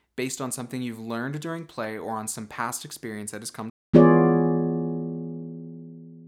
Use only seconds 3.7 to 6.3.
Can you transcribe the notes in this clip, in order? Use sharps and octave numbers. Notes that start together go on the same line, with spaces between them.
E3 B3 F4 G#4 C#5 D5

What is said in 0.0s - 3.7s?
based on something you've learned during play or on some past experience that has come